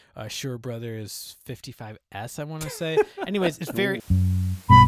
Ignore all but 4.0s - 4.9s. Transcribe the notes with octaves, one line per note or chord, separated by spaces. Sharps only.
F#2
B1 G2 B2 B5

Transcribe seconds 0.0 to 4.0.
uh, Shure Brothers 55S, I want to say. Anyways, it's very.